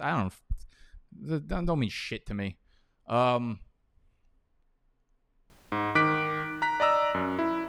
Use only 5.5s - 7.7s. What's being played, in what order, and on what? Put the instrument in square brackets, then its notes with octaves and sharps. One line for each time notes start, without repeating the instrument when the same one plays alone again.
[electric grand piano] G#2
D#3 D6 F#6 B6 D7
A#5 F#6 B6
D5 D#5 A#5 E6
F#2
E4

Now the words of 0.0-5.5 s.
I don't. Don't, don't mean shit to me. Um.